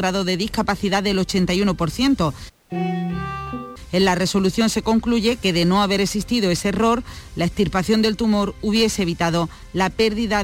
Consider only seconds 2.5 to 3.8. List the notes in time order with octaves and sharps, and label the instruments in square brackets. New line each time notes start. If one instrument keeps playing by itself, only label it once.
[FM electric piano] F3 [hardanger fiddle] F#4
[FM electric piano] C#2 [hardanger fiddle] G4
[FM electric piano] B3